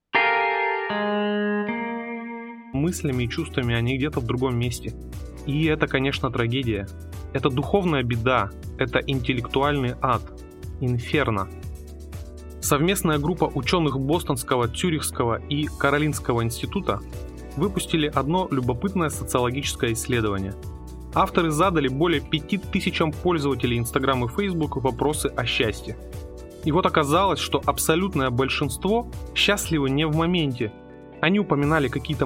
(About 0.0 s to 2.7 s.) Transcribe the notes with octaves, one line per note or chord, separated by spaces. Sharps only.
G4 A4 A#4 F5 G#5
G#3
A#3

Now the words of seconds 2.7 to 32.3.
мыслями и чувствами они где-то в другом месте. И это, конечно, трагедия. это духовная беда, это интеллектуальный ад, инферно. Совместная группа ученых Бостонского, Цюрихского и Каролинского института выпустили одно любопытное социологическое исследование. Авторы задали более 5000 пользователей Instagram и Facebook вопросы о счастье. И вот оказалось, что абсолютное большинство счастливы не в моменте. Они упоминали какие-то